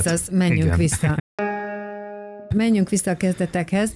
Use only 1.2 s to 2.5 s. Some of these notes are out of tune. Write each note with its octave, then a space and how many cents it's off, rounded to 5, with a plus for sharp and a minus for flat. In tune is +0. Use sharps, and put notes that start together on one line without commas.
G#3 -20